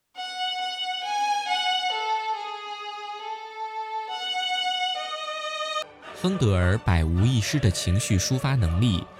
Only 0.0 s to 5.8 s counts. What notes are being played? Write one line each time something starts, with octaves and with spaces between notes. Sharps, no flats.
F#5
F#5
G#5
F#5
A4
G#4
A4
F#5
D#5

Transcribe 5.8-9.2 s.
亨德尔百无一失的情绪抒发能力